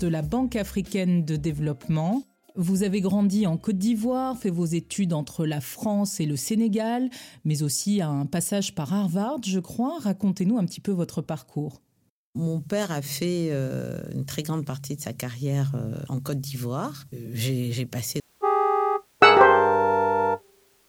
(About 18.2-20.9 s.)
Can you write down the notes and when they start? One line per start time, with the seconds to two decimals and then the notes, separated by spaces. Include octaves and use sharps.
18.43 G4 G#4
19.22 G2 G#4 A#4 F#5 A5 E6
19.37 G4 C5